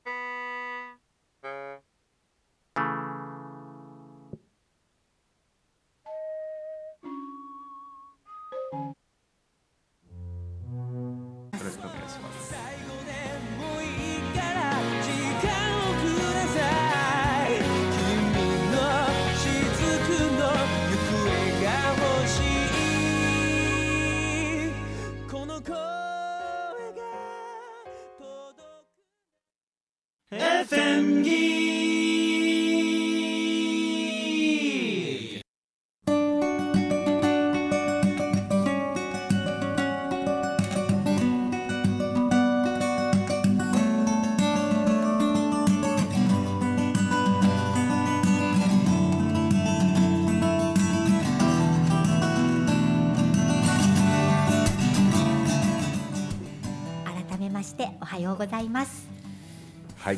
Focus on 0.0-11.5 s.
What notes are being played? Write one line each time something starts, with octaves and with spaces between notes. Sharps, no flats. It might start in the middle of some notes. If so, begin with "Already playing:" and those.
B3
C#3
C#3 E3 A3
D#5 A5
C#4 D4 F4 C#6
D#6
C5 D5
D3 E3 C#4 G#5
F2
B2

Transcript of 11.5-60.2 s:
しくお願いします FM ギ 改めましておはようございます。はい。